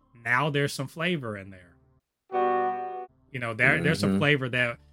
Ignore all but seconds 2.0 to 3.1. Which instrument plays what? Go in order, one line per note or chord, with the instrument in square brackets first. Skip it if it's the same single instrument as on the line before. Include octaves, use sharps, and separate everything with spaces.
[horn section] B2 G3 B3 F#4